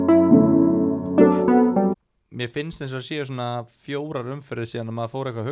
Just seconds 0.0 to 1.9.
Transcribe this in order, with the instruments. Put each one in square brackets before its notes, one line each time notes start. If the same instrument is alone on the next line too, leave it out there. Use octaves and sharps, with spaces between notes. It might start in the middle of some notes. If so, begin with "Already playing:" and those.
Already playing: [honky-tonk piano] F#2 A3
[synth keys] E4
[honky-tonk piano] F#2 D3 A3
[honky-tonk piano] F#3 C4 F#4 A4 [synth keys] D4
[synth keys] B3
G3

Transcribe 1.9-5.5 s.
Mér finnst eins og að séu svona fjórar umferðið síðan að maður fór eitthvað að